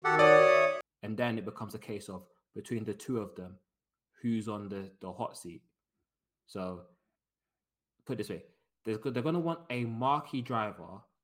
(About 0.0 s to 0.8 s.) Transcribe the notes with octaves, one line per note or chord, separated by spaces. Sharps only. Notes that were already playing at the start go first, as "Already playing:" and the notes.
D#3 F#4 G4 A4 F#5
C#5 D5 D#6
E5